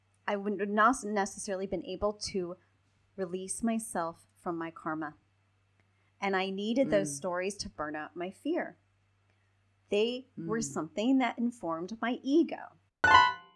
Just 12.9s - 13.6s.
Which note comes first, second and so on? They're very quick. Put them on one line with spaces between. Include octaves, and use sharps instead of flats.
F#6 A5 C6 B5